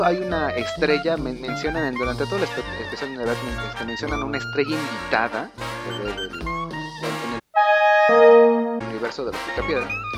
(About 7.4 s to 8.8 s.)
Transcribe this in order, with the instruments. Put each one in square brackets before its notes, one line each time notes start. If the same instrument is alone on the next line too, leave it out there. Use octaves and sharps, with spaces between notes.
[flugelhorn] D#5 [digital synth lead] G#5
[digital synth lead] A#3